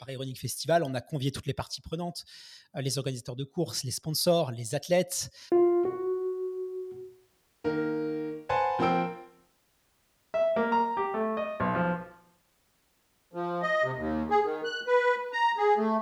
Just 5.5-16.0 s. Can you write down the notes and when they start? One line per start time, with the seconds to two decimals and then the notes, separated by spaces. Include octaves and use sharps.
5.52 F4
5.85 F#4
7.64 D#3 A#3 A#4
8.49 B4 C5 F#5 G#5 A5 C6
8.79 F3 C4 A#4 G5 E6 D7
10.34 E5
10.56 A#3
10.72 A#5
10.97 G4
11.14 A3
11.37 D#5
11.60 B1
11.75 F3
13.33 F3
13.62 D#5
13.83 C3
13.97 D#2
14.30 G#4
14.44 D#3
14.65 F#6
14.87 B4
15.32 A#5
15.57 G#4
15.77 A3